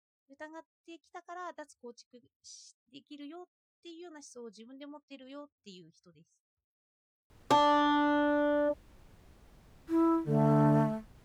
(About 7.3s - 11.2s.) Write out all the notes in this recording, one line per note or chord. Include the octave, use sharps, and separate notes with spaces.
D4
E4
D3 A3